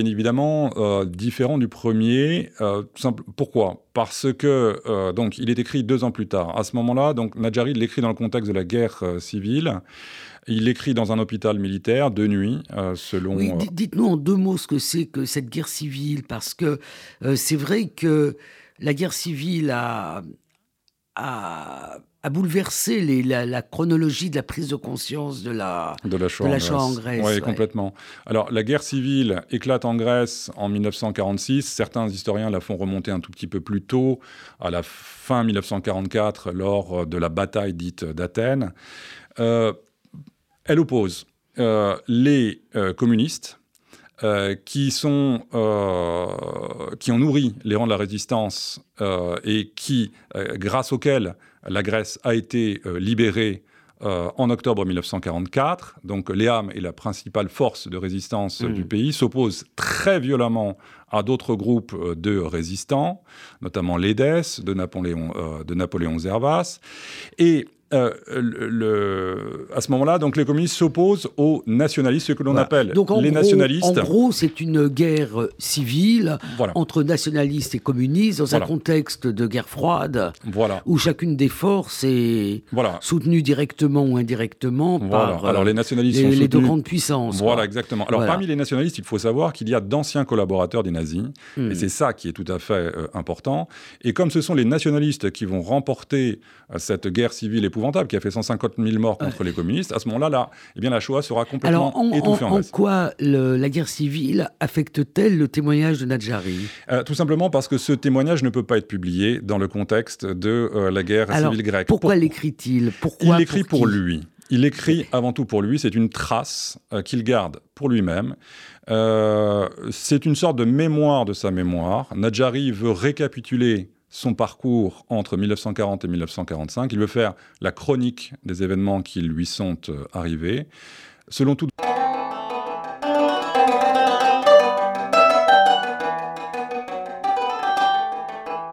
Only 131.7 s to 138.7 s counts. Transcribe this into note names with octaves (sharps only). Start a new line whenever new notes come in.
E3 B3
A3 C4
E3
A3
B3
E3
C3
C3 D4
B3 D4
F#4
E3
E4
B3 C4
G3 B3
C4
B2
C4
B2 B3
C4
B3
G3 D5
B3
G3
C3
C3 E5
B3 E5
G3 G5
E3 F#5
B3
E3
B3
E3
B3
B3
F#3
C3
C3 G4
B4
B3
A4
F#3 G4
E3 G4
A3
E3
A3
E3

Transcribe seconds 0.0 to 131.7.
évidemment euh, différent du premier. Euh, simple, pourquoi? Parce que euh, donc il est écrit deux ans plus tard. À ce moment-là, donc Nadjari l'écrit dans le contexte de la guerre civile. Il écrit dans un hôpital militaire de nuit, euh, selon. Oui, euh, dites-nous en deux mots ce que c'est que cette guerre civile, parce que euh, c'est vrai que la guerre civile a, a, bouleversé les, la, chronologie de la prise de conscience de la, de la Shoah, en, Grèce. Oui, complètement. Alors, la guerre civile éclate en Grèce en 1946. Certains historiens la font remonter un tout petit peu plus tôt, à la fin 1944, lors de la bataille dite d'Athènes. Euh, elle oppose euh, les euh, communistes euh, qui, sont, qui ont nourri les rangs de la résistance et qui, grâce auxquels la Grèce a été libérée en octobre 1944. Donc l'EAM est la principale force de résistance mmh. du pays, s'oppose très violemment à d'autres groupes de résistants, notamment l'EDES de Napoléon, de Napoléon Zervas. Et euh, le, à ce moment-là, donc les communistes s'opposent aux nationalistes, ce que l'on appelle les nationalistes. En gros, c'est une guerre civile entre nationalistes et communistes dans un contexte de guerre froide, où chacune des forces est soutenue directement ou indirectement par Alors, les, nationalistes les, deux grandes puissances. Voilà, exactement. Alors parmi les nationalistes, il faut savoir qu'il y a d'anciens collaborateurs des nazis, hmm. et c'est ça qui est tout à fait euh, important. Et comme ce sont les nationalistes qui vont remporter euh, cette guerre civile épouvantable, qui a fait 150 000 morts contre les communistes, à ce moment-là, là, eh bien, la Shoah sera complètement Alors, étouffée en, en, quoi la guerre civile affecte-t-elle le témoignage de Nadjari? Euh, Tout simplement parce que ce témoignage ne peut pas être publié dans le contexte de euh, la guerre civile grecque. Pourquoi l'écrit-il? Il l'écrit pour, lui. Il écrit avant tout pour lui, c'est une trace euh, qu'il garde pour lui-même. c'est une sorte de mémoire de sa mémoire. Nadjari veut récapituler son parcours entre 1940 et 1945. Il veut faire la chronique des événements qui lui sont euh, arrivés. Selon toute